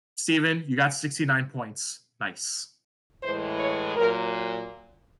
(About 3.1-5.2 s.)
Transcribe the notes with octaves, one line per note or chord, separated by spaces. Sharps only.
A2 E3 G#3 C5
C#5
A#2 F#3 A#4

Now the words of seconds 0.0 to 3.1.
Steven, you got 69 points. Nice.